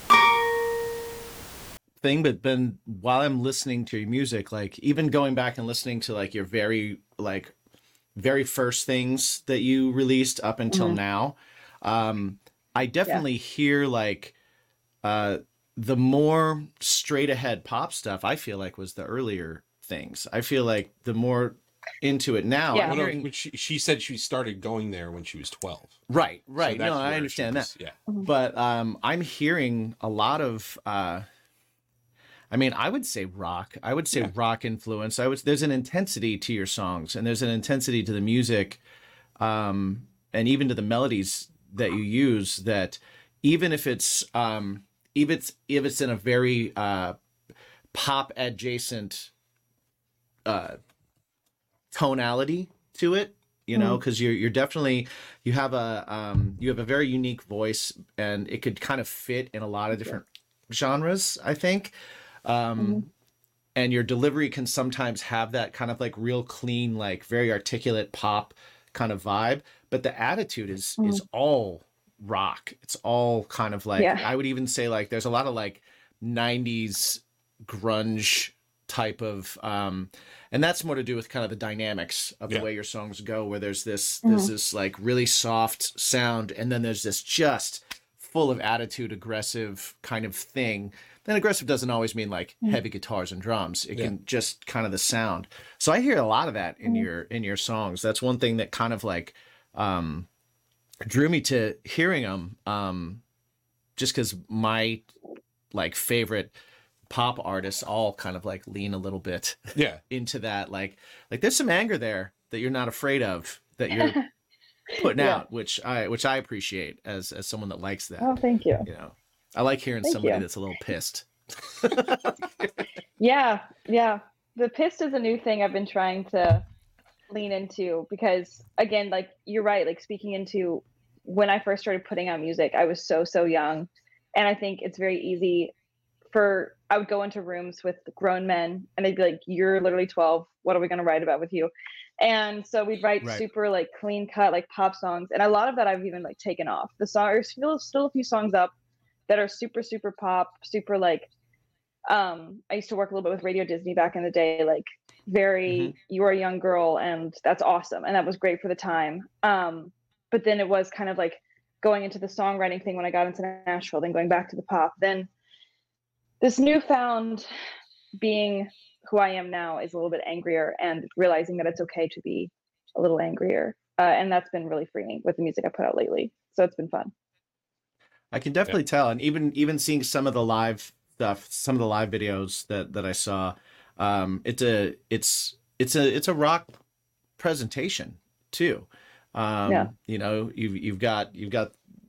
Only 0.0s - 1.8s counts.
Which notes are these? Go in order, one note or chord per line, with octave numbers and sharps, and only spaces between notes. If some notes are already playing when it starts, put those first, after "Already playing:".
A#4 C#6 D6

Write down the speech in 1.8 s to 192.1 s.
thing, but then while I'm listening to your music, like even going back and listening to like your very like very first things that you released up until now, um, I definitely hear like uh the more straight ahead pop stuff I feel like was the earlier things. I feel like the more into it now. Yeah. I'm hearing- she, she said she started going there when she was 12 right, right. that's no, I understand was- that yeah but um, I'm hearing a lot of. Uh, I mean, I would say rock. I would say Yeah. rock influence. I would. There's an intensity to your songs, and there's an intensity to the music, um, and even to the melodies that you use. That even if it's um, if it's if it's in a very uh, pop adjacent uh, tonality to it you know because you're you're definitely you have a um you have a very unique voice and it could kind of fit in a lot of different genres i think. Um and your delivery can sometimes have that kind of like real clean like very articulate pop kind of vibe but the attitude is is all rock. It's all kind of like Yeah. i would even say like there's a lot of like 90s grunge type of um and that's more to do with kind of the dynamics of the Yeah. way your songs go where there's this there's this like really soft sound and then there's this just full of attitude aggressive kind of thing. Then aggressive doesn't always mean like heavy guitars and drums. It can just kind of the sound. So i hear a lot of that in your in your songs. That's one thing that kind of like um drew me to hearing them um just because my like favorite pop artists all kind of like lean a little bit yeah into that like like there's some anger there that you're not afraid of that you're putting Yeah. out which i which i appreciate as as someone that likes that Oh, thank you. you know i like hearing Thank somebody you. that's a little pissed Yeah, yeah. The pissed is a new thing I've been trying to lean into because again, like you're right, like speaking into when I first started putting out music, I was so so young, and I think it's very easy for I would go into rooms with grown men and they'd be like, "You're literally 12. What are we going to write about with you?" And so we'd write Right. super like clean cut like pop songs, and a lot of that I've even like taken off. The song there's still still a few songs up that are super super pop, super like. Um, I used to work a little bit with Radio Disney back in the day, like very you are a young girl and that's awesome and that was great for the time. Um, but then it was kind of like going into the songwriting thing when I got into Nashville, then going back to the pop, then this newfound being who I am now is a little bit angrier and realizing that it's okay to be a little angrier. Uh, and that's been really freeing with the music I put out lately. So it's been fun. I can definitely tell, and even even seeing some of the live stuff, some of the live videos that that I saw, um, it's a it's it's a it's a rock presentation too. Um, Yeah. You know, you've you've got you've got